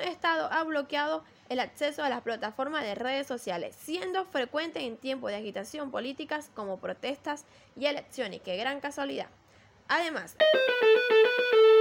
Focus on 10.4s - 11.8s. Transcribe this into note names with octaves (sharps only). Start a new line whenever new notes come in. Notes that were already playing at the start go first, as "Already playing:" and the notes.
D#5
C5
B4
A4
B4
A4
B4
B4
A4